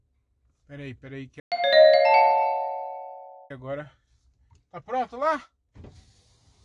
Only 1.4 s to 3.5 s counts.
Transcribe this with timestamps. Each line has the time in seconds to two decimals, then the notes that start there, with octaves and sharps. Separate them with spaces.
1.52 F5
1.64 C#5
1.73 D#5
1.94 F5
2.05 A5
2.14 F#5